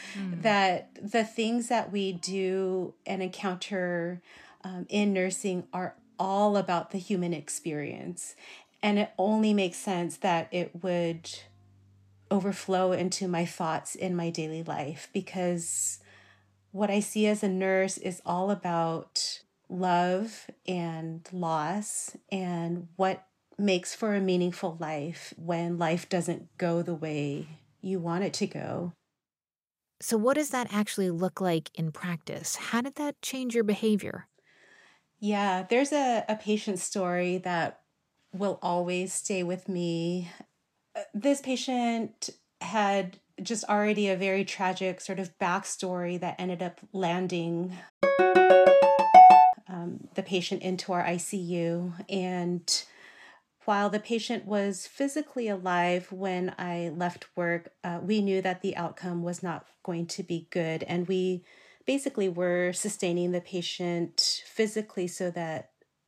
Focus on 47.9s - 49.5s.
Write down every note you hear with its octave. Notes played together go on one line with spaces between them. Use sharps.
C#5
F#4
F#4
C#5
C#5
A5
A5
F#5
A5